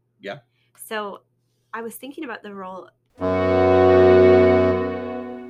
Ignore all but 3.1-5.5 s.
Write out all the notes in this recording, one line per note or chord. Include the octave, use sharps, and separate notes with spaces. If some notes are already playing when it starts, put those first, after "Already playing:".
F#2 B3 F#4